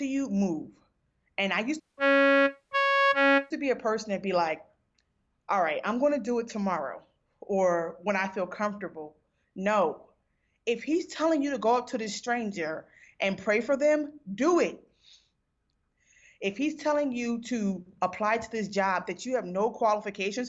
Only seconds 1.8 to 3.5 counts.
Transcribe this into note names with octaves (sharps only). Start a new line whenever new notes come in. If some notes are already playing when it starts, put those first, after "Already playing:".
C#4
C#5
C#4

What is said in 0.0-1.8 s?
you, move. And I used